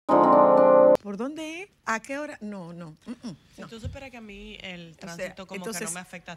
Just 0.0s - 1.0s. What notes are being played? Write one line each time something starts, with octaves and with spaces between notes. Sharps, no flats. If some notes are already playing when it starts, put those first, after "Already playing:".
D3 F3 G#3 D#4
C4
D4
D4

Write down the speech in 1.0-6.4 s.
¿Por dónde es? ¿A qué hora? No, no. mm, no. Tú superas que a mí el O sea, tránsito como que entonces, no me afecta